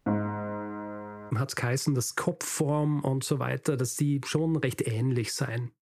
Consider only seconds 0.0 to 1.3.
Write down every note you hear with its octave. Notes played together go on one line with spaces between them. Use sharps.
G#2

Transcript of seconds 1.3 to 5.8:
es geheißen, dass Kopfform und so weiter, dass die schon recht ähnlich seien.